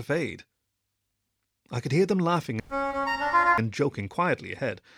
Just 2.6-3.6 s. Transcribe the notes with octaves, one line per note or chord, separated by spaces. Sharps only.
C#4
C#4
A#5
D4
F4
F4